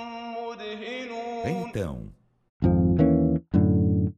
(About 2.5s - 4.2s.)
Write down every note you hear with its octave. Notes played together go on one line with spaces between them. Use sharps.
G#1 F2 F3
D#2 E3 A#3 C#4
F#2 A2 D3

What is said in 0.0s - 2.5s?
então,